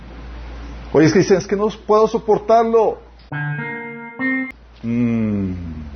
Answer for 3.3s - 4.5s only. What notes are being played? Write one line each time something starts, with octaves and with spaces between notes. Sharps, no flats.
D3
A#3
C4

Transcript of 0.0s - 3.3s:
Oye, es que dicen, es que no puedo soportarlo.